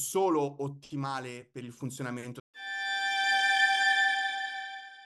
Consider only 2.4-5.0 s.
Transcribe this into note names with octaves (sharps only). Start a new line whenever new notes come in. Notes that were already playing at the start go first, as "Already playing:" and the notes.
G5 A6